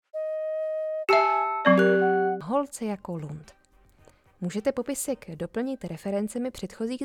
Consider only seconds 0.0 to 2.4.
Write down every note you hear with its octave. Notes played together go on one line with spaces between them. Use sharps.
D#5
G4 E5 G#5 A5 E6 C#7
F#3 C4 D5 C#6
G4 A#4 F#6
F#5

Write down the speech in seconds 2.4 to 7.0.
holce jako lund. Můžete popisek doplnit referencemi předchozích